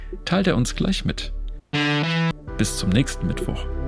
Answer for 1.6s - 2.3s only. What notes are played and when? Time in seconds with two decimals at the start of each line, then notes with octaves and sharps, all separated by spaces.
1.74 D3
2.03 E3